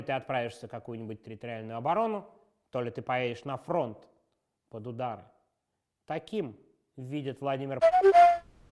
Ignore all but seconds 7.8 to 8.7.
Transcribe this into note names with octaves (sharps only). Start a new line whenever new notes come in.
E5
F#5
G4
F5